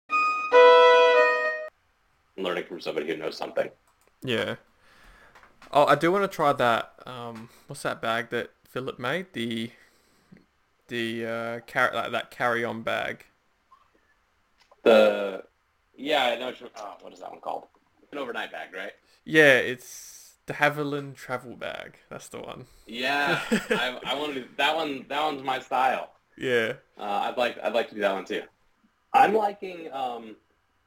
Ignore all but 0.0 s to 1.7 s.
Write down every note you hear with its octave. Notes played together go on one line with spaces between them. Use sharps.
D#6
B4 E5
D#5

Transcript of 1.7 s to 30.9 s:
learning from somebody who knows something. Yeah. Oh, I do want to try that. Um, what's that bag that Philip made? The the uh, car- that, that carry-on bag. The yeah, I know. what Oh, what is that one called? An overnight bag, right? Yeah, it's the Haviland travel bag. That's the one. Yeah, I, I want to do that one. That one's my style. Yeah. Uh, I'd like I'd like to do that one too. I'm liking um,